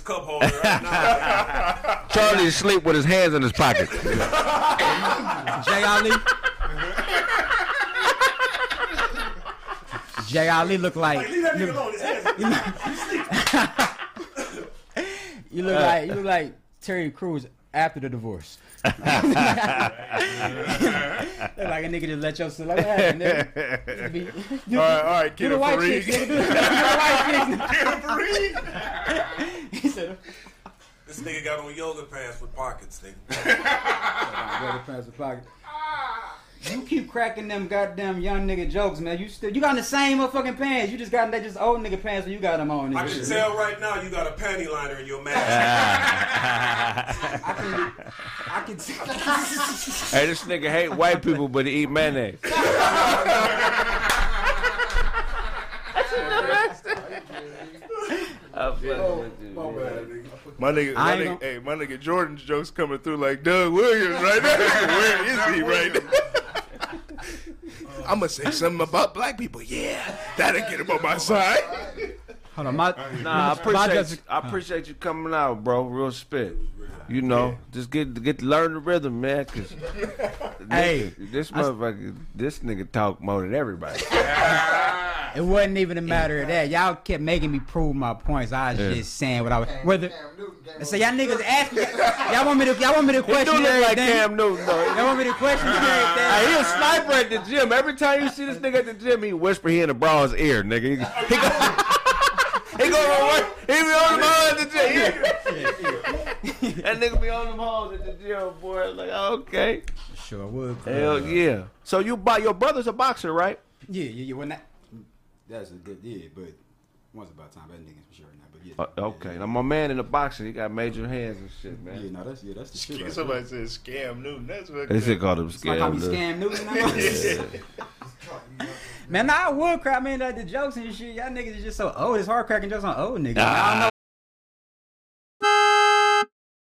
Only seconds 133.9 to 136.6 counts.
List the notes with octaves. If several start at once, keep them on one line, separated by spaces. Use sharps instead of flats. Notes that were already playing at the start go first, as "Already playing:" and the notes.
G#4 E6 G6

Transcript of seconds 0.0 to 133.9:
cup holder right now. Charlie asleep with his hands in his pocket. Jay Ali. Jay Ali look like Like, leave that nigga alone. His hands. you look like you look like Terry Crews after the divorce. like a nigga just let yourself like what happened, nigga? Be- You, All right, all right, do kid the of white Fareed. chicks, nigga. Do, do white chicks. He said, This nigga got on yoga pants with pockets, nigga. Yoga pants with pocket. Ah. You keep cracking them goddamn young nigga jokes, man. You still you got the same motherfucking pants. You just got that just old nigga pants, so you got them on. I Nigga. can tell right now you got a panty liner in your mask. Ah. I can I can. tell. hey, this nigga hate white people, but he eat mayonnaise. I'm fucking with you. My nigga, my I ain't nigga, hey, my nigga Jordan's jokes coming through like Doug Williams right now. Where is he right now? I'm gonna say something about black people. Yeah, that'll get him on my side. Hold on, my Nah, I my appreciate just- you, I appreciate you coming out, bro. Real spit. You know, just get get to learn the rhythm, man. Cause Hey, nigga, this motherfucker, this nigga talk more than everybody. It wasn't even a matter of that. Y'all kept making me prove my points. I was Yeah. just saying what I was. Whether Cam Newton came so, y'all niggas ask me. Y'all want me to? Y'all want me to He do question look like everything? Cam Newton, though. Y'all want me to question everything? Hey, he a sniper at the gym. Every time you see this nigga at the gym, he whisper he in the braw's ear, nigga. He, he go, he go to work. He be on the ball at the gym. that nigga be on them halls at the gym, boy. Like, okay, Sure would. hell yeah. So you buy your brother's a boxer, right? Yeah, yeah, yeah. When that, that's a good, yeah, but once about time, that nigga's for sure now. But yeah. Uh, okay, now my man in the boxing, he got major hands and shit, man. Yeah, man. no, that's yeah, that's the shit. Right Somebody said Scam Newton. That's what. They should call him there. Like I be scam. scam Newton. Man, nah, I would crack. I mean, like the jokes and shit. Y'all niggas is just so old. It's hard cracking jokes on old niggas. I don't know.